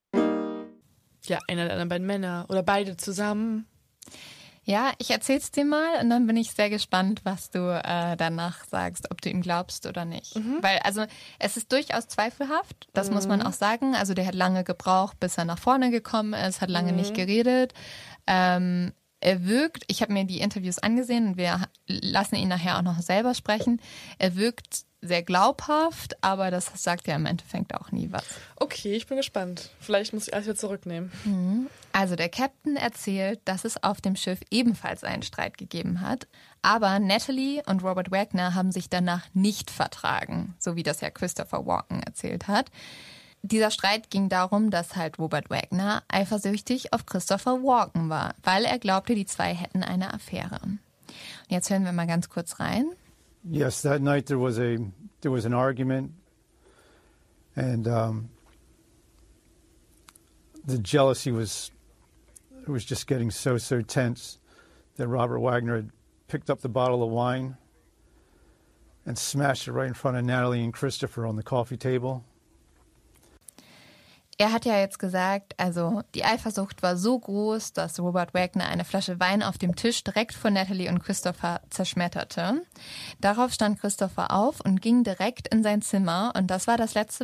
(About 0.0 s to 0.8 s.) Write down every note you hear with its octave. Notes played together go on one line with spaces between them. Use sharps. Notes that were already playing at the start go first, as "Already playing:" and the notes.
G3 A#3 D#4